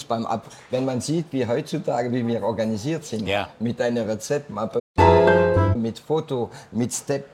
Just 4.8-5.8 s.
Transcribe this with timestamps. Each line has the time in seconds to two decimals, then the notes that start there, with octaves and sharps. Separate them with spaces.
4.98 F#2 F3 E4 G#4 B4 A5 A#5
5.27 C5
5.56 G2 E4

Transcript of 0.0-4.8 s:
beim Ab, wenn man sieht, wie heutzutage, wie wir organisiert sind, ja. mit einer Rezeptmappe,